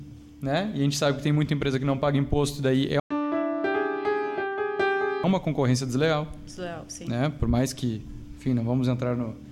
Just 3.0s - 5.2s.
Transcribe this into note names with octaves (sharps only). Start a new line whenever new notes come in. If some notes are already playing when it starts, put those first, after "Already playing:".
D4
E4
G4
G#4
G#4
G4
G#4
G4
G#4